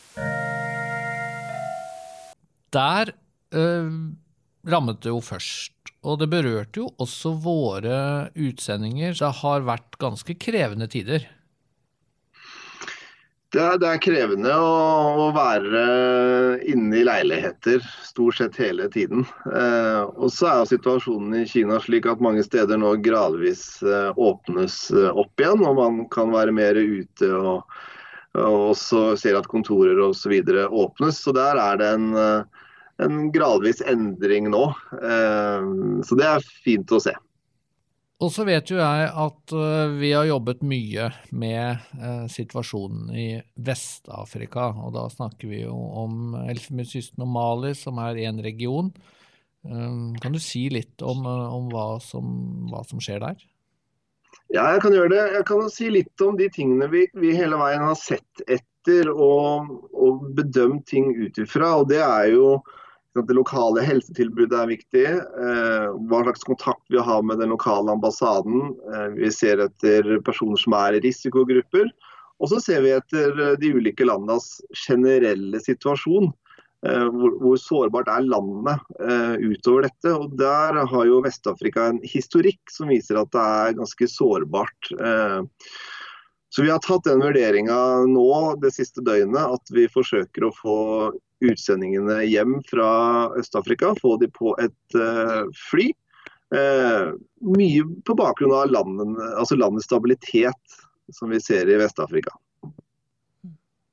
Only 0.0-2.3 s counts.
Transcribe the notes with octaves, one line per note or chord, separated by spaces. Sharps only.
C3 D#3 G#3 A#4 C#5 D#5 F5 F#6
E5 F#5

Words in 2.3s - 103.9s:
der øh, rammet det jo først. Og det berørte jo også våre utsendinger. Det har vært ganske krevende tider. Det er, det er krevende å, være inne i leiligheter stort sett hele tiden. Eh, og så er jo situasjonen i Kina slik at mange steder nå gradvis eh, åpnes eh, opp igjen, og man kan være mer ute og, og også ser at kontorer osv. åpnes. Så der er det en, eh, en gradvis endring nå. Eh, så det er fint å se. Og så vet jo jeg at øh, vi har jobbet mye med øh, situasjonen i Vest-Afrika, og da snakker vi jo om Elfenbenskysten og Mali, som er én region. Kan du si litt om, om hva, som, hva som skjer der? Ja, jeg kan gjøre det. Jeg kan si litt om de tingene vi, vi hele veien har sett etter og, og bedømt ting ut ifra. Og det er jo det lokale helsetilbudet er viktig. Eh, hva slags kontakt vi har med den lokale ambassaden. Eh, vi ser etter personer som er i risikogrupper. Og så ser vi etter eh, de ulike landenes generelle situasjon. Hvor, hvor, sårbart er landet utover dette. og Der har jo Vest-Afrika en historikk som viser at det er ganske sårbart. Så Vi har tatt den vurderinga nå det siste døgnet at vi forsøker å få utsendingene hjem fra Øst-Afrika. Få de på et uh, fly. mye på bakgrunn av landen, altså landets stabilitet, som vi ser i Vest-Afrika.